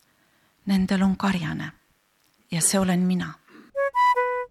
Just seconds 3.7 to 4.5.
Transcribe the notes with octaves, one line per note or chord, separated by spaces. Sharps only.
C#5
B5
B4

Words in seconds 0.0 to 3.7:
Nendel on karjane ja see olen mina.